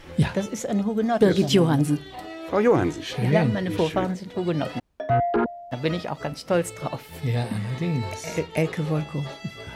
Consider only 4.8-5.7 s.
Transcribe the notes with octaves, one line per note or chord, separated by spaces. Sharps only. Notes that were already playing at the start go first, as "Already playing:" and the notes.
D#5
B2 F5
A#3 F4 G#4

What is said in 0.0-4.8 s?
Ja. Das ist eine Hugenottin. Birgit Johansen. Frau Johansen. Ja, meine Vorfahren sind Hugenotten.